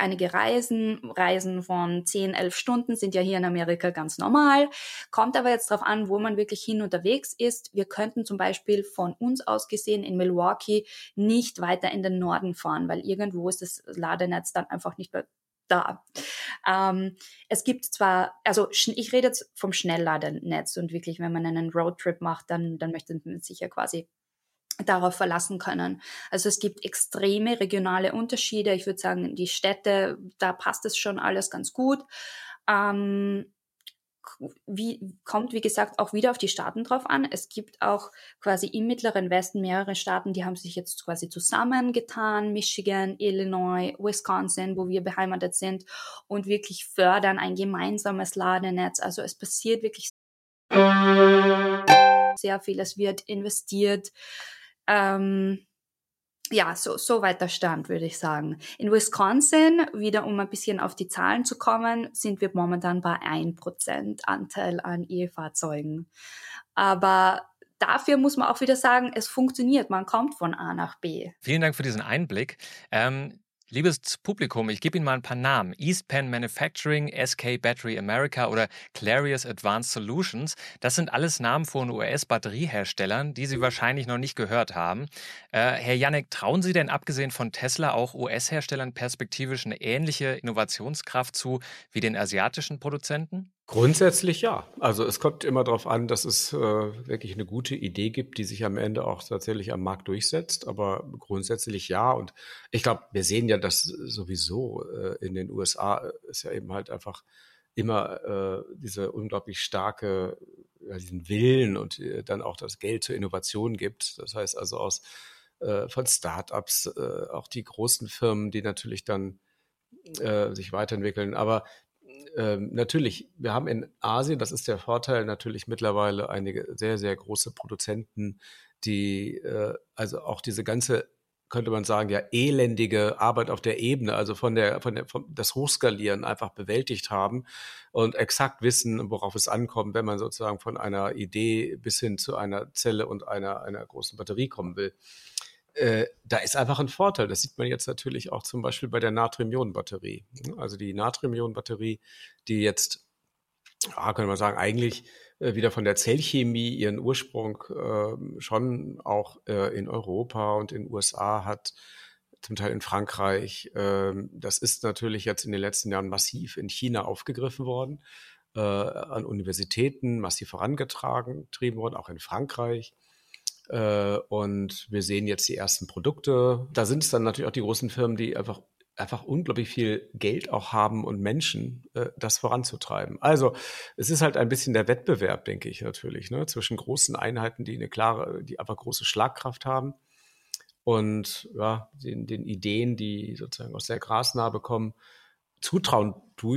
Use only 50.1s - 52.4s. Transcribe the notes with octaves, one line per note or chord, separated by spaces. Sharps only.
G3
C5 G5 A5